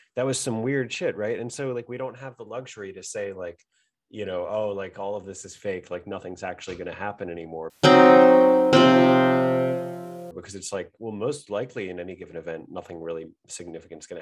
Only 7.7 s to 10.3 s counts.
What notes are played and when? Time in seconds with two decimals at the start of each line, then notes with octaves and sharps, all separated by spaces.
7.83 F#3 C4 D#4
8.73 C3 F3 C4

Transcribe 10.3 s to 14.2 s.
Because it's like well most likely in any given event nothing really significant is going